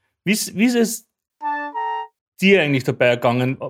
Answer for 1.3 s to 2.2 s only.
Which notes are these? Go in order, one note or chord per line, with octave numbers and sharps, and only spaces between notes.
D4 A5
A4 G5 A#5